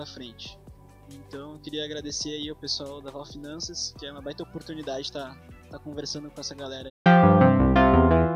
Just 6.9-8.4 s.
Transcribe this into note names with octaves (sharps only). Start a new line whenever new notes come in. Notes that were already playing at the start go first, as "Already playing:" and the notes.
F3 G4
G2
C3
C2
C3 F4
E2
E3